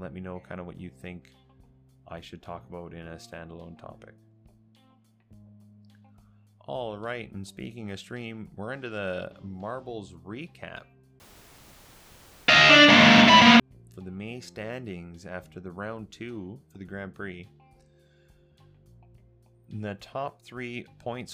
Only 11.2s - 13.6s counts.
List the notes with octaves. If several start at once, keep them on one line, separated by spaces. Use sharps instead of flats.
D#5 F5
D4
G#3 A#3
A3 B5
A#3 B3